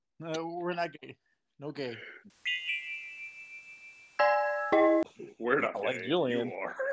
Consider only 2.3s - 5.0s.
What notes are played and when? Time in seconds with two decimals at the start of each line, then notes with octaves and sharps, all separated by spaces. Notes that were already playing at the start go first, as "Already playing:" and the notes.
2.46 B6 C7 D#7 F7 F#7
2.68 D7 E7
4.19 D5 G#5 E6 G#6
4.72 E4 D#5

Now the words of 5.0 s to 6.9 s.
we're not. I like. Julian. You are.